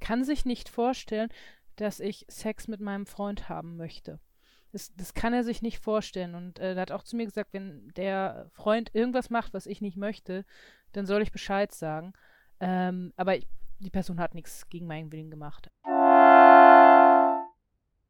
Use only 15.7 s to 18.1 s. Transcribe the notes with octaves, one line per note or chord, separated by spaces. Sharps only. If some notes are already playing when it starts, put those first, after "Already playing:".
C#4 F4 E5 F#5 A5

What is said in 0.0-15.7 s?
kann sich nicht vorstellen, dass ich Sex mit meinem Freund haben möchte. Das, das kann er sich nicht vorstellen. Und äh, er hat auch zu mir gesagt, wenn der Freund irgendwas macht, was ich nicht möchte, dann soll ich Bescheid sagen. Ähm, aber ich, die Person hat nichts gegen meinen Willen gemacht.